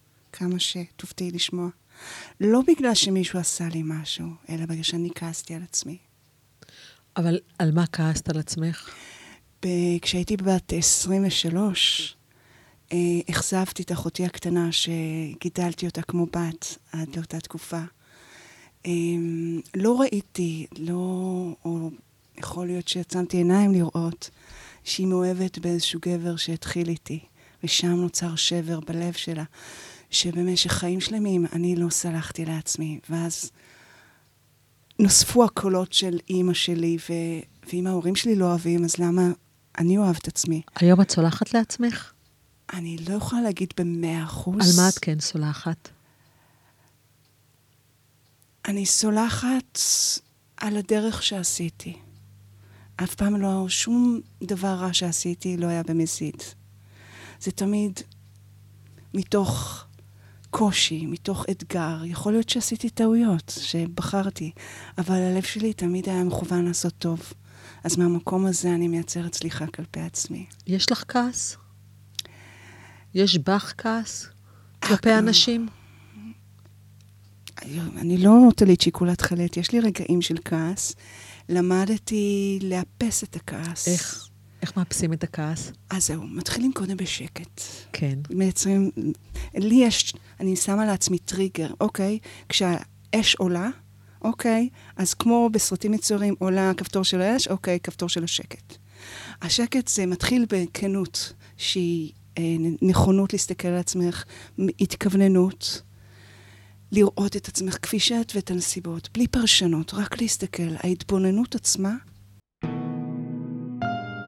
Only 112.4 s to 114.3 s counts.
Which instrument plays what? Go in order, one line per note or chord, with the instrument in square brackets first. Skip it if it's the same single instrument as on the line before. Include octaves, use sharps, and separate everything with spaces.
[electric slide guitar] B2 [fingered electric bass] D#3 E3 A3
[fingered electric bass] G2 A#2 G#3 [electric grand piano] F5 F6